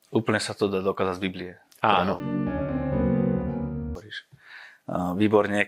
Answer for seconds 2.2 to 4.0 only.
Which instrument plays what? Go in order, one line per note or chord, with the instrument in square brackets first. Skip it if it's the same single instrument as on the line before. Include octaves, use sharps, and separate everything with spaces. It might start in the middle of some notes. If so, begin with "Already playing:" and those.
Already playing: [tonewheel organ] C#3 F#3 A#3 [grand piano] D4
[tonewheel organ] D2 [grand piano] C#4
[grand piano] C#4
C4
[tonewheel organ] C#3 F#3 A#3 [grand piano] B3
[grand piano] B3
B3
[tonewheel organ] D2 [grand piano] A#3